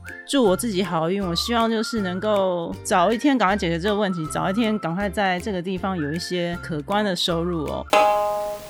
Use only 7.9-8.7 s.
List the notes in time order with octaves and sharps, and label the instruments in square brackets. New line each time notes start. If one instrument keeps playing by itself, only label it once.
[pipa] G#3